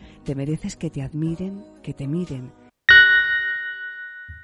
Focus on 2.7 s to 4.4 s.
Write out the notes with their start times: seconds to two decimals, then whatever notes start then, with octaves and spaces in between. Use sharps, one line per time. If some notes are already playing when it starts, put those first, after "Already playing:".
2.89 F#6 A#6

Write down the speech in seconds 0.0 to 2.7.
Te mereces que te admiren, que te miren